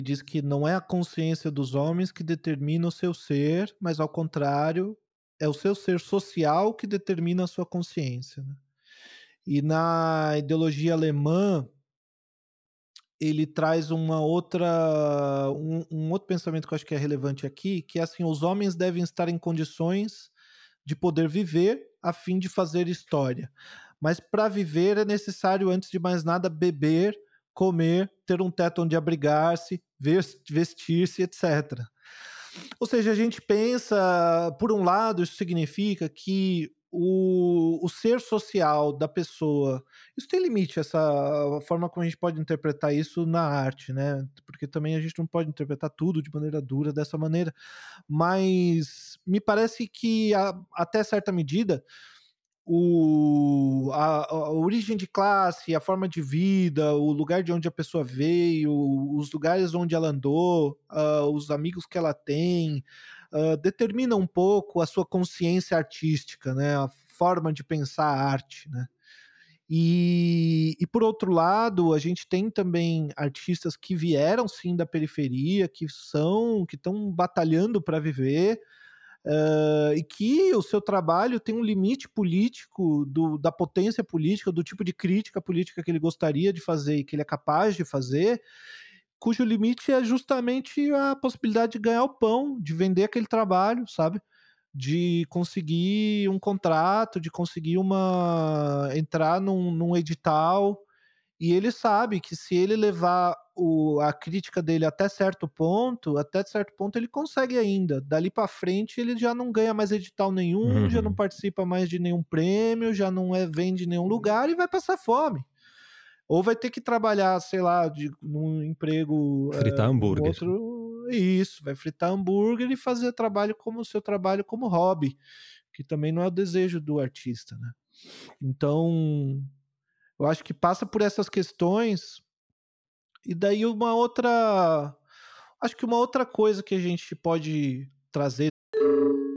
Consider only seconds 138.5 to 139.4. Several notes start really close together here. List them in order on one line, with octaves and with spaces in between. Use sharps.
A4 G#4 C#4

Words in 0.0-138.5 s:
diz que não é a consciência dos homens que determina o seu ser, mas ao contrário, é o seu ser social que determina a sua consciência. Né? E na ideologia alemã, ele traz uma outra um, um, outro pensamento que eu acho que é relevante aqui, que é assim, os homens devem estar em condições de poder viver a fim de fazer história. Mas para viver é necessário antes de mais nada beber, comer, ter um teto onde abrigar-se, vestir-se, etc. Ou seja, a gente pensa, por um lado, isso significa que o, o ser social da pessoa. Isso tem limite, essa forma como a gente pode interpretar isso na arte, né? Porque também a gente não pode interpretar tudo de maneira dura dessa maneira. Mas me parece que, a, até certa medida, o, a, a, origem de classe, a forma de vida, o lugar de onde a pessoa veio, os lugares onde ela andou, uh, os amigos que ela tem, uh, determina um pouco a sua consciência artística, né? A forma de pensar a arte, né? E, e por outro lado, a gente tem também artistas que vieram sim da periferia, que são, que estão batalhando para viver, Uh, e que o seu trabalho tem um limite político do, da potência política, do tipo de crítica política que ele gostaria de fazer e que ele é capaz de fazer, cujo limite é justamente a possibilidade de ganhar o pão, de vender aquele trabalho, sabe? De conseguir um contrato, de conseguir uma entrar num, num edital. E ele sabe que se ele levar o, a crítica dele até certo ponto, até certo ponto ele consegue ainda. Dali para frente ele já não ganha mais edital nenhum, uhum. já não participa mais de nenhum prêmio, já não é vende em nenhum lugar e vai passar fome. Ou vai ter que trabalhar, sei lá, de, num emprego. Fritar é, hambúrguer. Outro, isso, vai fritar hambúrguer e fazer trabalho como o seu trabalho como hobby, que também não é o desejo do artista, né? Então, eu acho que passa por essas questões e daí uma outra. Acho que uma outra coisa que a gente pode trazer